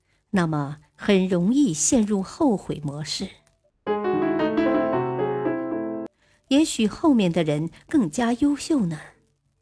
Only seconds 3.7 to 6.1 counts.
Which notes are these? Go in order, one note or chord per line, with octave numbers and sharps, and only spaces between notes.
G#3 G#4
F#4
D#3
E4
A3 D#4
E4
C4
E4
C3 F#4
F#3 G#4
C4 E4
A3 E4